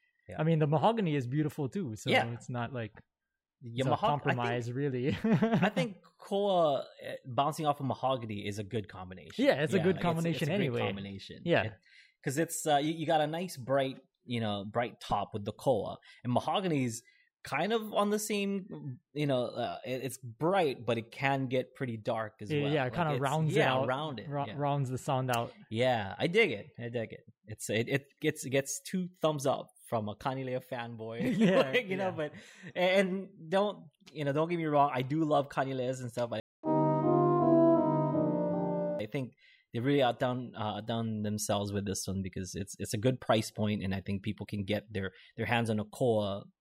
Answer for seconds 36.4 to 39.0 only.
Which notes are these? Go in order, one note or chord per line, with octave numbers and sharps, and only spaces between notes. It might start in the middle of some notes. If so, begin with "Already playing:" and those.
D3 G3 B3 D#4
D3 G3 B3 F4
D3 G3 B3 E4
D3 G3 B3 D#4
F3 A#3 D4 D#4 G4
F3 A#3 D#4 G4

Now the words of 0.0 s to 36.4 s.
Yeah. I mean the mahogany is beautiful too, so Yeah. it's not like Yeah, it's a mahog- I think- compromise really. I think Koa uh, bouncing off of mahogany is a good combination. Yeah, it's a good like, combination a great anyway. combination. Yeah. because it's uh, you, you got a nice bright, you know, bright top with the Koa, and mahogany's kind of on the same, you know, uh, it- it's bright, but it can get pretty dark as well. yeah, Like, kind of rounds yeah, it out. round it. ra- yeah. rounds the sound out. Yeah, I dig it. I dig it. It's it, it gets it gets two thumbs up from a Kanilea fanboy. Yeah, Like, you know, but and don't you know, don't get me wrong, I do love Kanileas and stuff, but